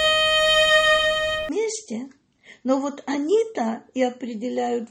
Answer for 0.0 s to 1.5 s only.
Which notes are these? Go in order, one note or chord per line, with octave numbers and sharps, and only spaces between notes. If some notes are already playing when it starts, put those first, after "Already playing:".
Already playing: D#5